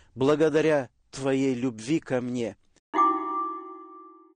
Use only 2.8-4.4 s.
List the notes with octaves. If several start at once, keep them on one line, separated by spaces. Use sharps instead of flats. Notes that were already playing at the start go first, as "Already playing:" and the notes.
D#4 E4 F#4 G5 D6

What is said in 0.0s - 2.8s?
благодаря твоей любви ко мне